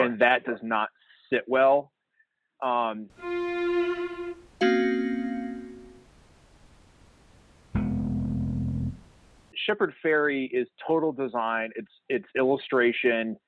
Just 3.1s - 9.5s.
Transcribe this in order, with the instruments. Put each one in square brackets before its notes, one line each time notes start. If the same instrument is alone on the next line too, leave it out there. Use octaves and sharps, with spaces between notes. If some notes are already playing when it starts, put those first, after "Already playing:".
[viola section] F4
[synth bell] A#3 C4 C#4 F#4 F5
[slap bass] F1 G#3 B3